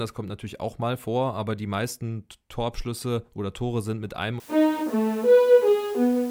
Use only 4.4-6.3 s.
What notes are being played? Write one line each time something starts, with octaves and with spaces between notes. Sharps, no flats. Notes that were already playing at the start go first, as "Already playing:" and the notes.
D#4
A3
B4
G#4
B3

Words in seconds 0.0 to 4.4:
Das kommt natürlich auch mal vor, aber die meisten Torabschlüsse oder Tore sind mit einem